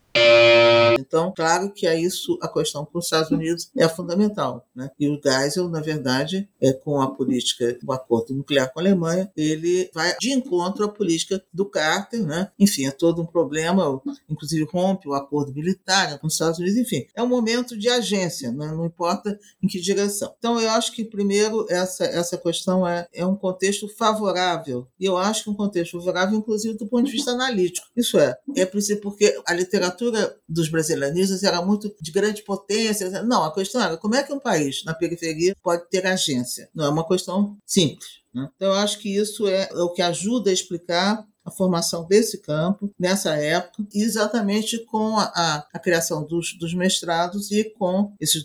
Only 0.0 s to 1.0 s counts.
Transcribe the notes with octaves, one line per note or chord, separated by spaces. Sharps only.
F4 D5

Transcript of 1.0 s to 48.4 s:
Então, claro que a isso a questão com os Estados Unidos é fundamental, né? E o Geisel, na verdade, é com a política, o acordo nuclear com a Alemanha, ele vai de encontro à política do Carter, né? Enfim, é todo um problema, inclusive rompe o acordo militar com os Estados Unidos, enfim, é um momento de agência, né? não importa em que direção. Então, eu acho que, primeiro, essa, essa questão é, é um contexto favorável, e eu acho que um contexto favorável, inclusive, do ponto de vista analítico. Isso é, é preciso, porque a literatura dos brasileiristas era muito de grande potência. Não, a questão era como é que um país na periferia pode ter agência? Não é uma questão simples. Né? Então, eu acho que isso é, é o que ajuda a explicar a formação desse campo nessa época, exatamente com a, a, a criação dos, dos, mestrados e com esses